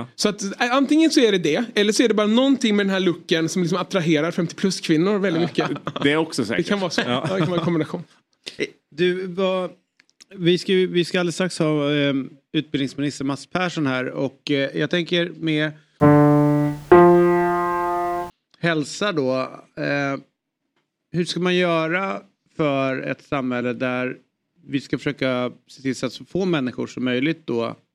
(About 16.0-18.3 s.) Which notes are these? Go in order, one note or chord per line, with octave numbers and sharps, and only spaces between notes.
D3
F3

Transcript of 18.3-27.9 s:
hälsa då. Eh, hur ska man göra för ett samhälle där vi ska försöka se till så att så få människor som möjligt då